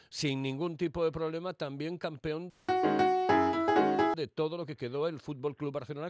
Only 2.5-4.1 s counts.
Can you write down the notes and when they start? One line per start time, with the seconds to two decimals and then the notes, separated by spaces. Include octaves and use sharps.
2.69 F#4
2.83 D#3 G#3 C#4
2.99 F#4
3.29 F#2 E4 G#4
3.53 E4
3.68 G#4
3.76 D#3 G#3 C#4 F#4
3.99 E4 G#4